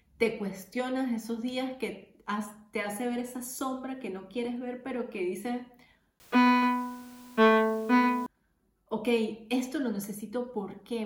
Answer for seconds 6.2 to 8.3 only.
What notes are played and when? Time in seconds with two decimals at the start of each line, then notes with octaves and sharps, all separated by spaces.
6.33 B3
7.38 A3
7.89 B3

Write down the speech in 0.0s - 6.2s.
te cuestionas, esos días que te hace ver esa sombra que no quieres ver, pero que dices,